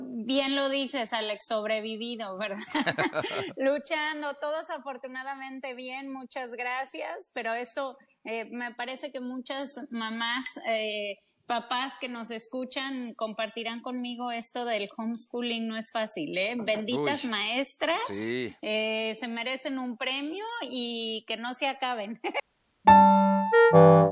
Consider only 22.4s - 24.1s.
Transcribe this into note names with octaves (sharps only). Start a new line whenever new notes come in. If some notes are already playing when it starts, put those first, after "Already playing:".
G3 A5
A#4
G2 E3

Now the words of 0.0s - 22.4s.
bien lo dices, Alex, sobrevivido, ¿verdad? Luchando, todos afortunadamente bien, muchas gracias, pero esto eh, me parece que muchas mamás, eh, papás que nos escuchan compartirán conmigo esto del homeschooling no es fácil, ¿eh? Benditas maestras, eh, se merecen un premio y que no se acaben,